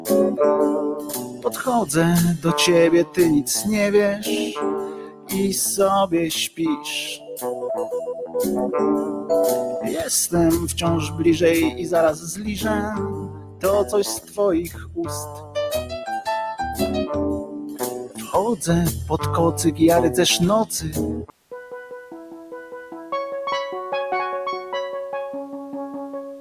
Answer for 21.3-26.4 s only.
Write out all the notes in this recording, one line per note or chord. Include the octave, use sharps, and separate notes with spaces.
B4
B4
B4
E4
E4
B4
B4
E4
C#5 C#6
C#5
C#6
C#5 B5
F#4
C#5 G#5
F#4 F#5
G#5
C#5
C#6
F#4
C#5 B5
C#5
C#5 G#5
C#4
C#4
C#4
C#4
C#5